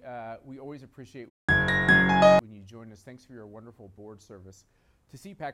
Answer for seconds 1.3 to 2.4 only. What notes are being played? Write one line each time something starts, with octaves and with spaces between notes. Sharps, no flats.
F#1 G#6
A#6
F#2 G#6
G#5
D#5